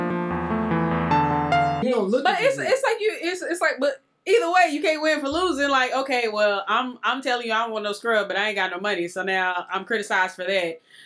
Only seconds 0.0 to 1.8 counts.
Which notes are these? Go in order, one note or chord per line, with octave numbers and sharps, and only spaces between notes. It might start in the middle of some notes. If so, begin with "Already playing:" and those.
Already playing: F3 A3 A#3 D4
F3
E2
A3
E3
E2
D3 A5
D3
D3 F5